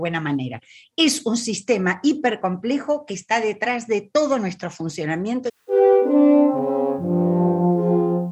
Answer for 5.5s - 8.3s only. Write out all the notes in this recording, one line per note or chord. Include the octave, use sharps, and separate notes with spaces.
G4 B4
C4 D4
C#3
G2 F3
C4 F4 G#4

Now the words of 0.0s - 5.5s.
buena manera. Es un sistema hipercomplejo que está detrás de todo nuestro funcionamiento